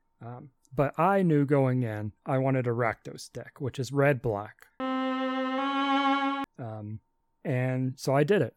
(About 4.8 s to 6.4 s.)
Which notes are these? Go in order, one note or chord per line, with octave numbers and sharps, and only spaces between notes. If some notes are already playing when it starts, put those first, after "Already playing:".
Already playing: C4
C#4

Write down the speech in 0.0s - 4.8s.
Um, but I knew going in, I wanted a Rakdos deck, which is red black.